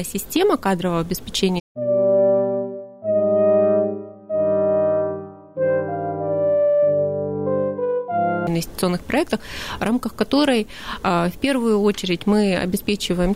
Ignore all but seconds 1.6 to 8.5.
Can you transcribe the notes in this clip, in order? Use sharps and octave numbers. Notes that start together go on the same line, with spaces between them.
B2 G3 D5
G#2 G3 D#5
G2 D#3 G3 D#5
G2 D#3 G3 C5
F5
D5
G2 D3 G3
C5
B4
G#2 F3 F5